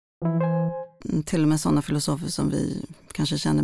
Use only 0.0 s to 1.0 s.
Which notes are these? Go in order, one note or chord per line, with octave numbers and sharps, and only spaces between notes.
E3 F3 E4
C5 G#5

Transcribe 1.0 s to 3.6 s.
mm, till och med sådana filosofer som vi kanske känner